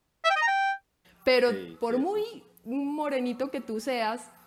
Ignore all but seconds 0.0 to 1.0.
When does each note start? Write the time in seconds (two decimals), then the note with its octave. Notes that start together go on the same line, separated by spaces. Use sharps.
0.24 E5
0.30 G5
0.36 D#5
0.42 A#5
0.47 G5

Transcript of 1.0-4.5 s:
Pero por muy morenito que tú seas,